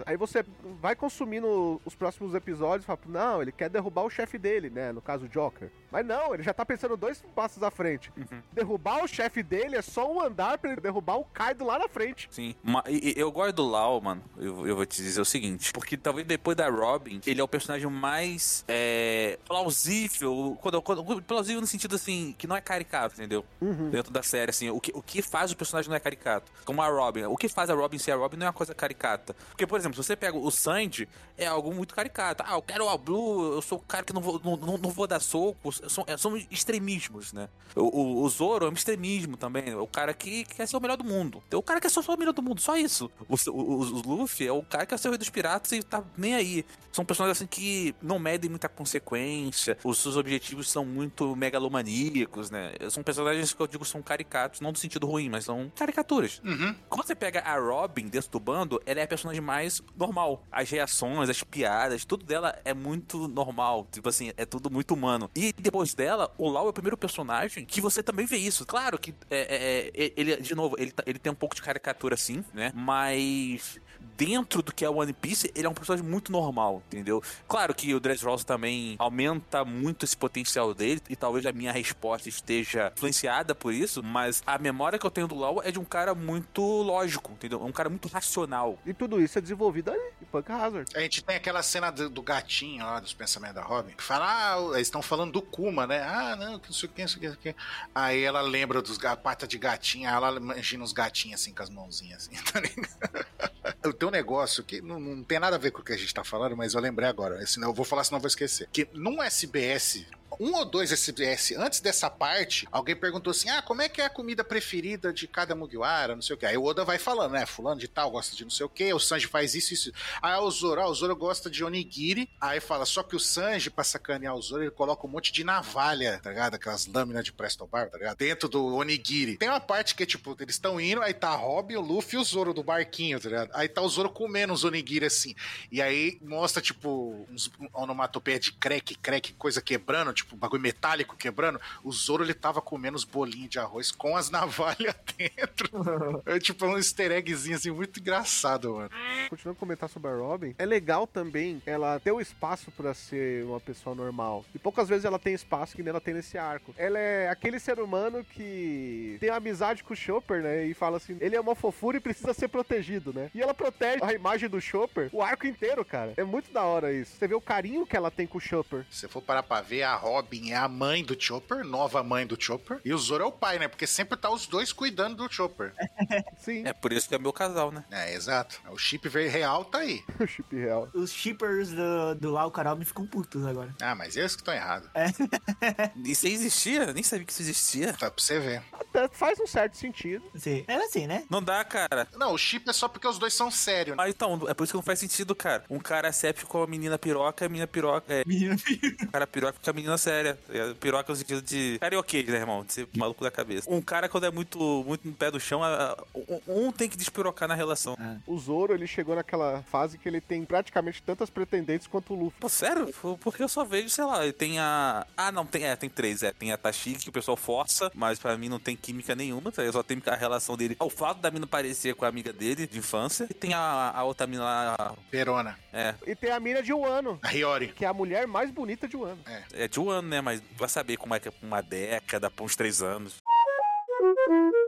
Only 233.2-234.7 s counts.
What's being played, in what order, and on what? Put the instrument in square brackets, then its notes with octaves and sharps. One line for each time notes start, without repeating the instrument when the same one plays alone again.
[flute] A#5
C#5
G#5
B4
F#4
C5
E4
A#4